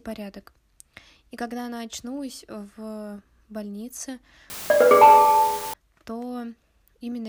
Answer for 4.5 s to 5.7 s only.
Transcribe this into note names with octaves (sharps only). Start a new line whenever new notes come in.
D5
B4
G#4
A5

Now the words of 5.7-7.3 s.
то именно